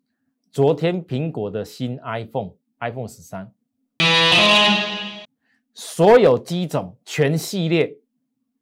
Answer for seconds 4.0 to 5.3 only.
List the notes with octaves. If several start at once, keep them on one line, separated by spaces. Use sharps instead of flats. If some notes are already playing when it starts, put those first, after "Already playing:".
Already playing: E3
F3
G#3